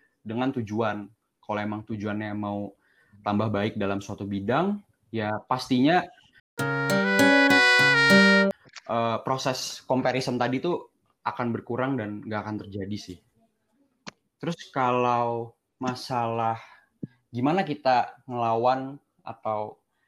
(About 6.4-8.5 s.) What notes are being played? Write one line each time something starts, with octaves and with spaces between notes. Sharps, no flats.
C#3 A#4
G3
B4
C#4
F#4 B4
C#3
A#4
G3